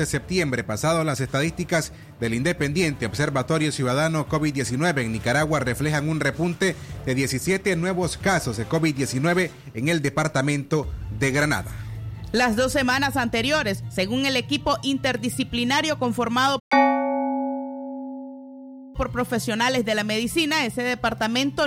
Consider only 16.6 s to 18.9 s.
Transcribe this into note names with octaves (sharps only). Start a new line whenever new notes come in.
C4 C#5 G#5 A5 C#7